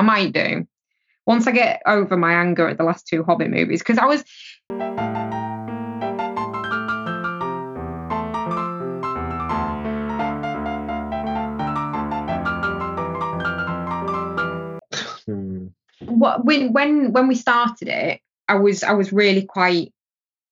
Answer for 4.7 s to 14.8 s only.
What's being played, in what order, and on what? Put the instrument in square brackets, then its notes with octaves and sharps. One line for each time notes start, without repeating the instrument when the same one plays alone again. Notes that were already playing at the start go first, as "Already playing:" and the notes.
Already playing: [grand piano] G3 A#3
E5 G5
A2 F5 A5
F5 A5
A2 G5 A#5
A#3
G3 E5 G5
F5 A5
A2 A5 C6
C6 E6
G6
A3 D6 F6
D6 F6
F3 E6 G6
D6 F6
C3 A#5 D6
E2
A3 A5 C6
A#5 D6
F3 D6
C6 E6
C3
C6 E6
E2
E6
D6
D2 A5 C6
A3
A#5
D3 F5 A5
F5
D2
F5
D2 F5
E5 G5
A3 G5
F5 A5
D3 G5 A#5
E6
A#5 D6
D2 A5 C6
F5 A5
F2 E5 G5
D6 F6
G3 D6 F6
C6 E6
E3 A#5 D6
C6
A#5 D6
F2
G6
D6 F6
F6
F2 C6 E6
C6
A#5 D6
G3
D6
C6 E6
E3 D6 F6